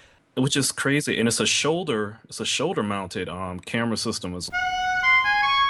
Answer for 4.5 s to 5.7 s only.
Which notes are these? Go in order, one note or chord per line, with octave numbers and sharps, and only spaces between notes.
F#5
C6
G#5
C#6